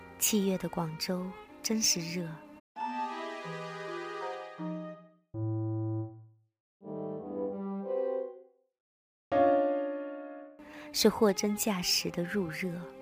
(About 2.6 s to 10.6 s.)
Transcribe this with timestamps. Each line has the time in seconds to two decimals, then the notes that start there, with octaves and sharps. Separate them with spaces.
2.76 A#3 B3 G4 G#4 D#5 A5 A#5
3.13 E4
3.44 E3 B4
3.87 F4
4.21 C5 F#5 A#5
4.58 F3 D#4 D#5
5.34 A2
6.83 G#2 D#3 G3 A3
7.19 E2 G2 B3
7.49 G3
7.83 C4 F#4 G4 B4 C5
9.32 C#4 D4 F4 C#5 D#5 F5